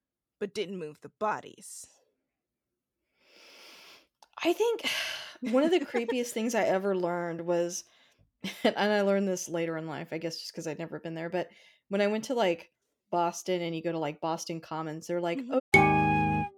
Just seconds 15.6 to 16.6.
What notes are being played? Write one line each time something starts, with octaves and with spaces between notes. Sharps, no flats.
D#2 G#2 D#3 G4 G#5 C#7